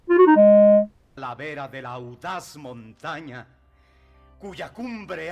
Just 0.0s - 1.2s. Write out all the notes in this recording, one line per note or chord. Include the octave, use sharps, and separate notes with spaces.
F4
F#4
D#4
G#3